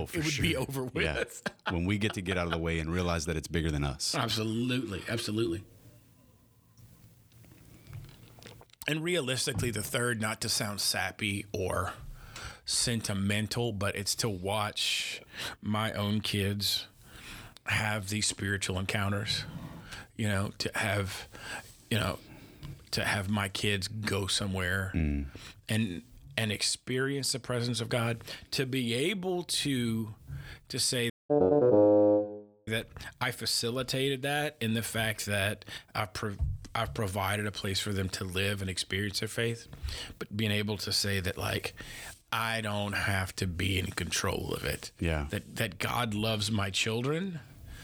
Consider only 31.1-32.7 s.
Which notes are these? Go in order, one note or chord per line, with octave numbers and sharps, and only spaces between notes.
D3
F#2
D3
B2
G#2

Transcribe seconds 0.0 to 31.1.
would, for it would be over with. Yeah. when we get to get out of the way and realize that it's bigger than us. Absolutely, absolutely. And realistically, the third, not to sound sappy or sentimental, but it's to watch my own kids have these spiritual encounters. You know, to have, you know, to have my kids go somewhere mm. and and experience the presence of God, to be able to to say